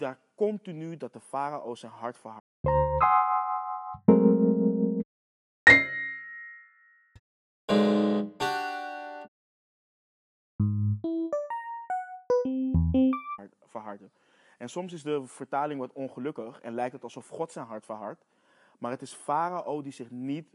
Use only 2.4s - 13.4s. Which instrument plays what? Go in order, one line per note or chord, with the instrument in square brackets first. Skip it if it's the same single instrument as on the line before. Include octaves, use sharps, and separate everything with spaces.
[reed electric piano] D2 C5 A#5
F#5 G#5 C6 D#6 E6
F#3 G#3 A3 C4 A#4
[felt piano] A#6 C7
[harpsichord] B1 G#2 D3
D4 F#4 G4
[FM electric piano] G#2
E4
D5
A#5
F#5
B4
C4
E2
C4
D6